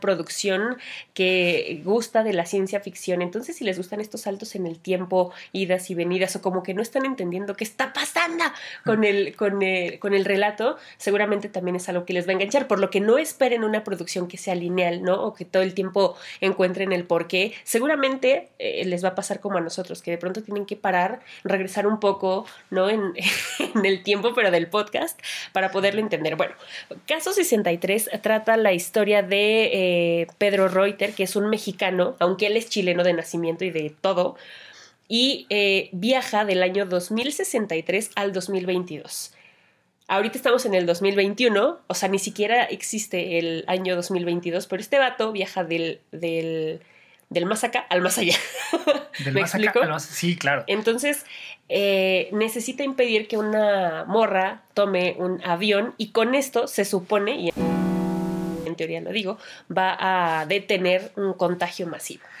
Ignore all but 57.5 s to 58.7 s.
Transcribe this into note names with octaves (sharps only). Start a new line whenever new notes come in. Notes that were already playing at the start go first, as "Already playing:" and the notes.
E3 F#3 B3 D4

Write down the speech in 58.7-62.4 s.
en teoría lo digo, va a detener un contagio masivo.